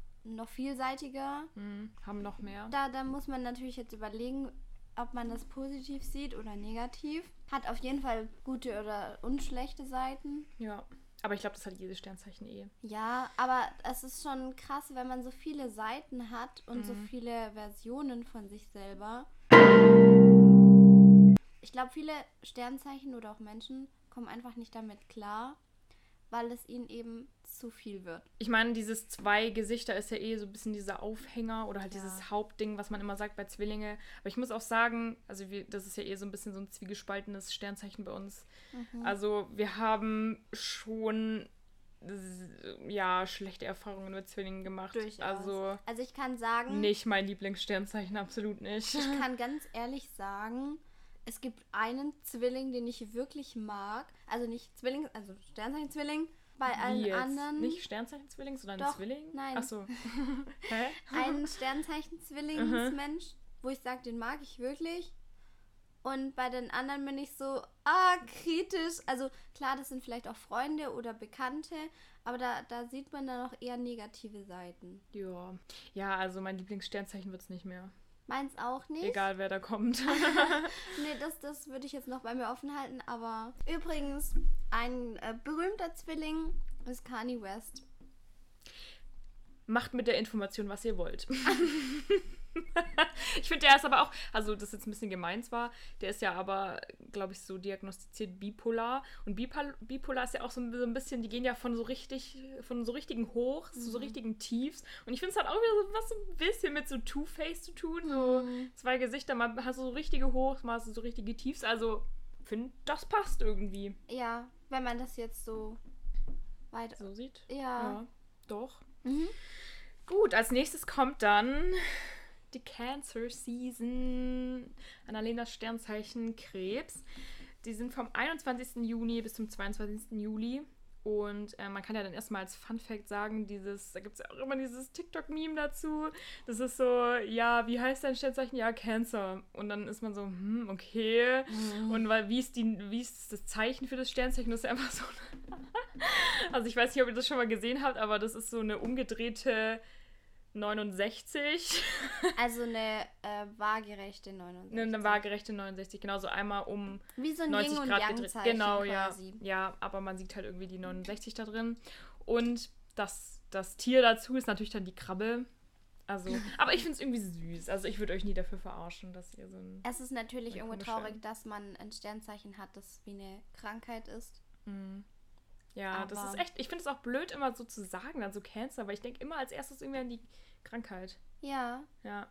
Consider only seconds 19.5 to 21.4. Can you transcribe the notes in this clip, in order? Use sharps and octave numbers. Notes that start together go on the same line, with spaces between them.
C2 A3 A#4 B5 C6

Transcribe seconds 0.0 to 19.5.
noch vielseitiger. Mhm. Haben noch mehr. Da, da muss man natürlich jetzt überlegen, ob man das positiv sieht oder negativ. Hat auf jeden Fall gute oder unschlechte Seiten. Ja. Aber ich glaube, das hat jedes Sternzeichen eh. Ja, aber es ist schon krass, wenn man so viele Seiten hat und so viele Versionen von sich selber.